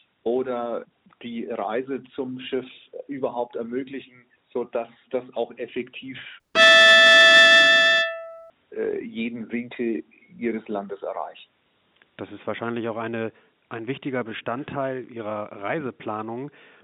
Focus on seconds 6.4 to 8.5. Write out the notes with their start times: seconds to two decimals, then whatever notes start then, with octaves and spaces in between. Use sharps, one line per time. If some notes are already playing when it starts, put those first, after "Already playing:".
6.57 E5 A6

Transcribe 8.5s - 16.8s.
äh, jeden Winkel ihres Landes erreicht. Das ist wahrscheinlich auch eine, ein wichtiger Bestandteil Ihrer Reiseplanung,